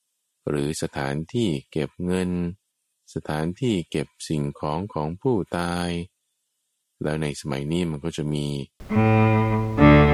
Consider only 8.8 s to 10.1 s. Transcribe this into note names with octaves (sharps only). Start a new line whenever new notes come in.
A2
D2 D3